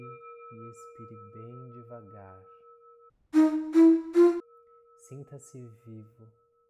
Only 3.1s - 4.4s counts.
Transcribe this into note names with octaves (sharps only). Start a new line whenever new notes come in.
D#4
E4
F4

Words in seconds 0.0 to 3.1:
e expire bem devagar.